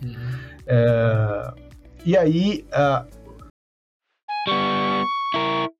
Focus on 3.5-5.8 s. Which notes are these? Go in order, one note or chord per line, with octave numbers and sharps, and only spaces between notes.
G#5
G3 B3 C#6
E4 A#4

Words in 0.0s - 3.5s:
Uhum. É, e aí uh,